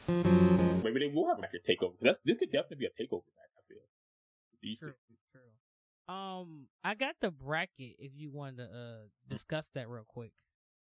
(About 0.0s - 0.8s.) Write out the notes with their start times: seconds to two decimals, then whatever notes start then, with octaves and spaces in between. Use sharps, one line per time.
0.08 F3
0.24 F#2 F3 F#3
0.59 F3 G#3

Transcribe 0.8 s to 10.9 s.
Maybe they will have a match at takeover. That's this could definitely be a takeover match. I feel. These true, two. true. Um, I got the bracket. If you want to uh discuss that real quick.